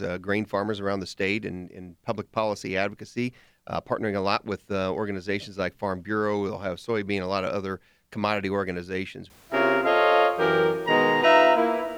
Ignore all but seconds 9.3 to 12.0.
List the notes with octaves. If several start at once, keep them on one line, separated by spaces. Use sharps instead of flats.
C3 C#4 E4 F4 G#4 A#4
F4 A4 C5 C#5 D#5 F5
F#2 E3 G4 A#4
B2 D#3 G#3 B3 G#4 A#5
D#4 F4 B4 E5 F5 A#5
A#3 E4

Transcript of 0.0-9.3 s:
uh, grain farmers around the state, and in public policy advocacy uh, partnering a lot with uh, organizations like Farm Bureau, We'll Ohio Soybean, a lot of other commodity organizations.